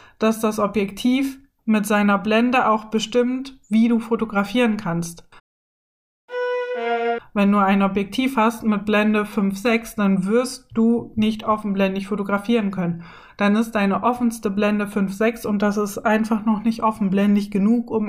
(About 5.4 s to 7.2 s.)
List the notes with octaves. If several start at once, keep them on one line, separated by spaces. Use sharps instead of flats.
B4
A#3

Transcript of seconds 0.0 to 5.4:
dass das Objektiv mit seiner Blende auch bestimmt, wie du fotografieren kannst.